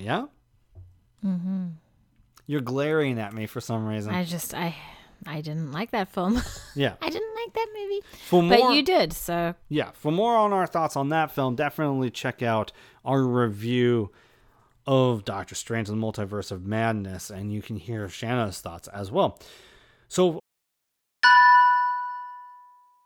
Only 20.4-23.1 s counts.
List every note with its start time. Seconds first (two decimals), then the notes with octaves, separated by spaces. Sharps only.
21.23 B5 F#6 A6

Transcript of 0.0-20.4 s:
yeah? Mm-hmm. You're glaring at me for some reason. I just I I didn't like that film. yeah. I didn't like that movie. For more, But you did, so yeah, for more on our thoughts on that film, definitely check out our review of Doctor Strange and the Multiverse of Madness, and you can hear Shanna's thoughts as well. So,